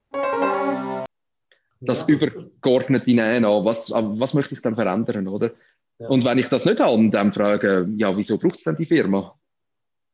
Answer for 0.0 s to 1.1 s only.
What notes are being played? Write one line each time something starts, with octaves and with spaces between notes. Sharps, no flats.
C#4 C#5
C5
A#4
G3 C5
C#5
C3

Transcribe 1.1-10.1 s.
Das ja. übergeordnete Nähen an, was, was möchte ich dann verändern, oder? Ja. Und wenn ich das nicht habe, dann frage, ja, wieso braucht es denn die Firma?